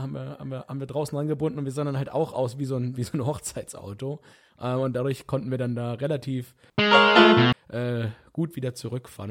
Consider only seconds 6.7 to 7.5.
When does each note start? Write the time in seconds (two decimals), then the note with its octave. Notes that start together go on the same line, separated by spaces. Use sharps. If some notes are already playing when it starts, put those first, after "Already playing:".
6.79 G#3
6.91 A#4 C#5 F5
7.16 A3 F4 B4
7.37 B2